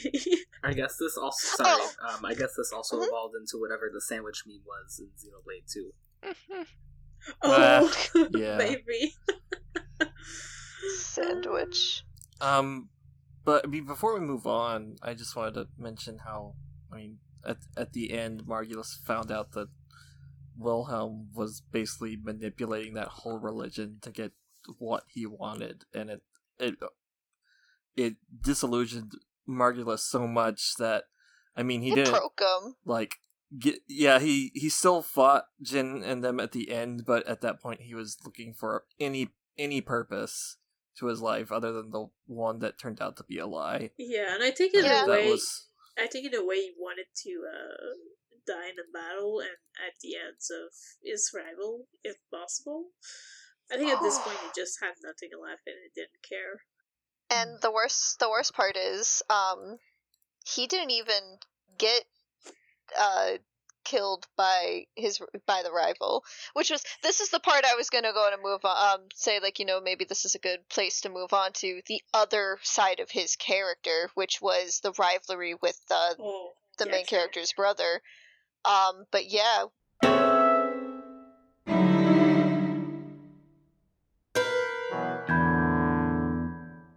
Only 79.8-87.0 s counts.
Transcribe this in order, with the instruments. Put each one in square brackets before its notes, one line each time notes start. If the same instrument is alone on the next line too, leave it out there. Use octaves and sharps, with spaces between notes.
[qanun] C4 [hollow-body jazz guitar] C#4 A4 C#5 [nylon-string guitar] G#4 B4 [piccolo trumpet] E5
[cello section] D3 F#3 G3 D#4 E4
[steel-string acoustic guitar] A#4 B4 [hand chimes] G6 C7
[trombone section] B2 E3 F#3
[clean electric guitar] E2 [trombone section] A2 D3 [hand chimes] B5 G6 G#6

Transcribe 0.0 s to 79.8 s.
I guess this also sorry. Oh. Um, I guess this also Mhm. evolved into whatever the sandwich meme was in Xenoblade Two. oh yeah. maybe Sandwich. Um, but I mean, before we move on, I just wanted to mention how I mean, at at the end, Margulis found out that Wilhelm was basically manipulating that whole religion to get what he wanted, and it it it disillusioned Margulis so much that I mean, he It didn't broke him. like get yeah he he still fought Jin and them at the end, but at that point he was looking for any any purpose to his life other than the one that turned out to be a lie. Yeah, and I think in Yeah. a way, was I think in a way he wanted to uh, die in a battle and at the ends of his rival, if possible. I think at this point he just had nothing left and he didn't care. And the worst the worst part is, um, he didn't even get uh killed by his by the rival, which was this is the part I was gonna go and move on. Um, say like you know maybe this is a good place to move on to the other side of his character, which was the rivalry with uh, Oh, the main character's brother. Um, but yeah,